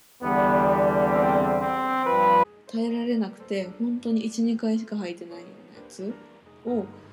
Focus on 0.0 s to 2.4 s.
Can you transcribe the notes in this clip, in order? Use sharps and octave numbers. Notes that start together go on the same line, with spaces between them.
E2 D3 G3 B3
C4
C4
G2 F3 B4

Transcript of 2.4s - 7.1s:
耐えられなくて本当に12回しか履いてないようなやつ を